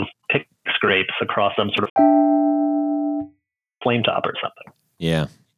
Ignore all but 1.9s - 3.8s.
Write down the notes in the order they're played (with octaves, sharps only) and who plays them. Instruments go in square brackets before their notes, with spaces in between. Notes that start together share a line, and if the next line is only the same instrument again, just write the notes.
[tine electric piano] D4 E5 G5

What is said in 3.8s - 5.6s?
flame top or something. Yeah.